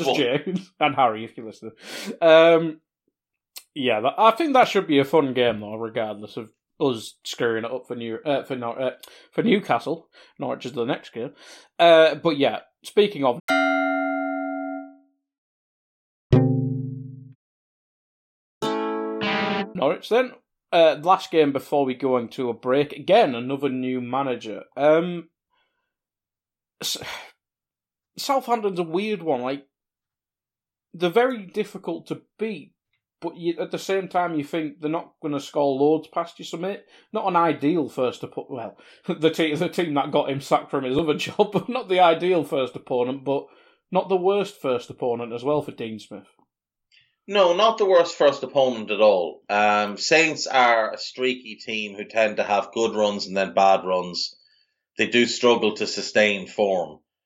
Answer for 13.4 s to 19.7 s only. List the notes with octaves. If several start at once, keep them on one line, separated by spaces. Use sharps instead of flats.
C#4 E5 F#5 F6 C7
B2 D3 C4
A3 C#4 E4
G3 G#3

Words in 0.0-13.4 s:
just, won. Jake and Harry, if you're listening. Um, yeah, that, I think that should be a fun game though, regardless of us screwing it up for New uh, for Nor- uh, for Newcastle. Norwich is the next game. Uh, but yeah, speaking of